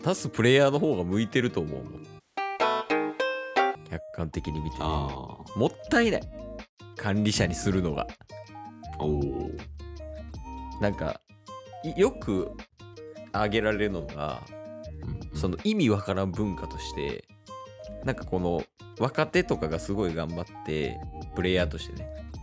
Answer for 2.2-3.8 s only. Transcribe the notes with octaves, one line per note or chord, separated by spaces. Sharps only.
G4
B2 A3 B4
D#3 G#3
C5
C4 G4 C#5 F5